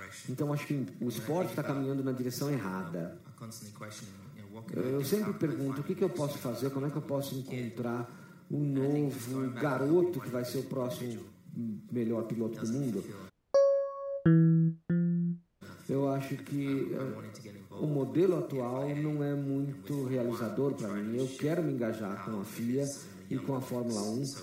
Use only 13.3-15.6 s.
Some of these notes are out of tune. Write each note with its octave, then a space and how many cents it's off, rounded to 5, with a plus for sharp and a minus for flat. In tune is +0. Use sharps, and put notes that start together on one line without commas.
C#5 +0
E3 -15
F3 -25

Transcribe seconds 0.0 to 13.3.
Então acho que o esporte está caminhando na direção errada. I Eu sempre pergunto o que, que eu posso fazer, como é que eu posso encontrar o novo garoto que vai ser o próximo melhor piloto do mundo.